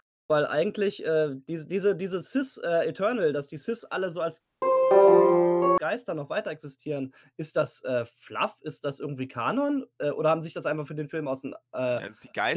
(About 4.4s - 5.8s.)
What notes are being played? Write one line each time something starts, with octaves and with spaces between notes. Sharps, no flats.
C5
G3
F3
C#5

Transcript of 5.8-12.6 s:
Geister noch weiter existieren, ist das äh, Fluff? Ist das irgendwie Kanon? Äh, oder haben sich das einfach für den Film aus den äh, Also die Geister,